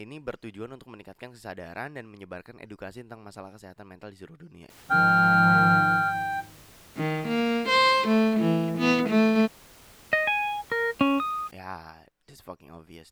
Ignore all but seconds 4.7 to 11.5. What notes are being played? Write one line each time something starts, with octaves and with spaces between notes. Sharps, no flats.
G#1 D#3 F3 G5 F6
D#3
A#3
C5
A3
E3
B3
A3
D#5
G#5
A#4
C#4
D#6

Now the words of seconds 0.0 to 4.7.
ini bertujuan untuk meningkatkan kesadaran dan menyebarkan edukasi tentang masalah kesehatan mental di seluruh dunia.